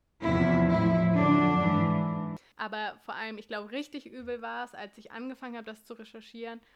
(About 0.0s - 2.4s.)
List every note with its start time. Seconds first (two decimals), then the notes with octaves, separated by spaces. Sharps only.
0.23 E2 C3 F3 E4
0.68 A2 F3 E4
1.13 F2 D3 F#3 D4
1.57 G#2 E3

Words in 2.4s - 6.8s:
Aber vor allem, ich glaube, richtig übel war es, als ich angefangen habe, das zu recherchieren